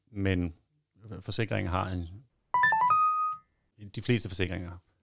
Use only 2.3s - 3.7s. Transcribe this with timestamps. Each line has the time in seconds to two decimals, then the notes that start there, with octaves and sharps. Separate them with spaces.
2.54 B5
2.63 A6
2.72 A5
2.81 B5
2.90 D#6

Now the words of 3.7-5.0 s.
de fleste forsikringer